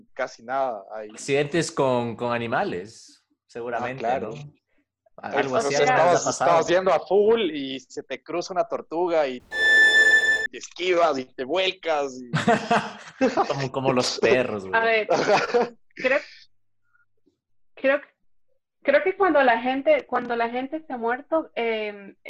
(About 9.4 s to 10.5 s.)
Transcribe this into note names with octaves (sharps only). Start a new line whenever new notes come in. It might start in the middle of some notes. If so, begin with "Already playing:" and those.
A6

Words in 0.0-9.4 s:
casi nada hay. Accidentes con, con animales, seguramente, Ah, claro. ¿no? Algo o así estabas, estabas yendo a full y se te cruza una tortuga y